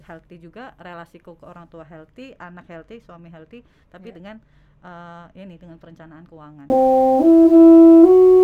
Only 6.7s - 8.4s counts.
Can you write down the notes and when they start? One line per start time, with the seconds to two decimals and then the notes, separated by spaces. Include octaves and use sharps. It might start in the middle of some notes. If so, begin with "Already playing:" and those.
Already playing: C4
7.20 E4
7.48 E4
8.03 F#4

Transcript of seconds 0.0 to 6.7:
healthy juga. Relasiku ke orang tua healthy anak healthy suami healthy. Tapi Iya. dengan uh, ini dengan perencanaan keuangan